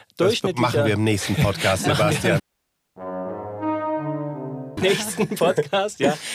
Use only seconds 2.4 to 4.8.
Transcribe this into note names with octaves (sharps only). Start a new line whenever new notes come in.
F#2
G#2
D#4
D3
C3